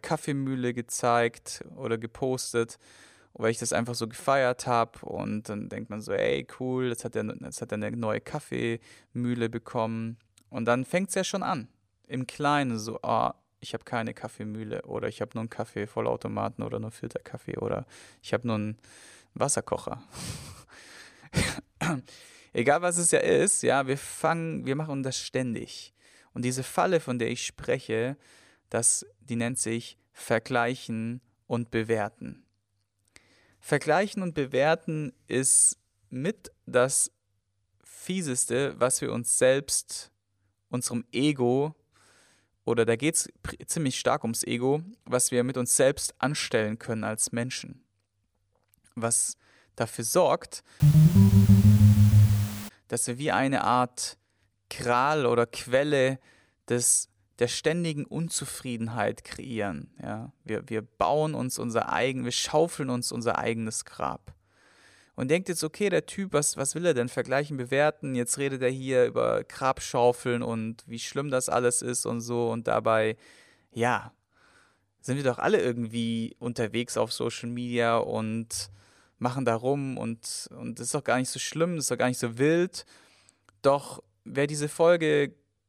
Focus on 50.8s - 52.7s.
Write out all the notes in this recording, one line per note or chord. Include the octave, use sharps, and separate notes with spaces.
D3
D#3
F3
G#2 G3
G#2 G3
G#2 G3
G#2 G#3
G#2
G#2
G#2
G#2